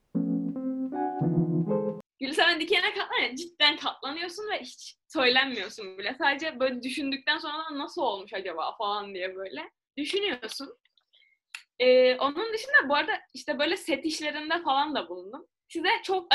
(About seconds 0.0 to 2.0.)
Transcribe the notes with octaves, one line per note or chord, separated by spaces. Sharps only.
F3 A3 B3 C#4
C4
D4 F#4 F#5 G#5
D3 E3 F3 B3 D#4 F4
G#3 G#4 A4 C5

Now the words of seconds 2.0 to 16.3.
Gülseven dikene katlan ya, cidden katlanıyorsun ve hiç söylenmiyorsun bile. Sadece böyle düşündükten sonra nasıl olmuş acaba falan diye böyle düşünüyorsun. Ee, onun dışında bu arada işte böyle set işlerinde falan da bulundum. Size çok